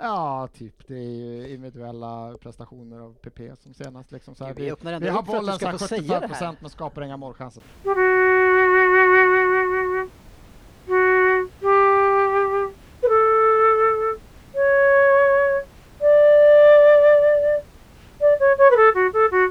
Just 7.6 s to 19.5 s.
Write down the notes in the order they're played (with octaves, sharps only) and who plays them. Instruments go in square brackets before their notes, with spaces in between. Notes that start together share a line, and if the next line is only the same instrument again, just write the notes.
[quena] G4
F#4
F#4
G4
B4
A4
C#5
D5
D5
C#5
C#5
B4
A4
F#4
A4
F#4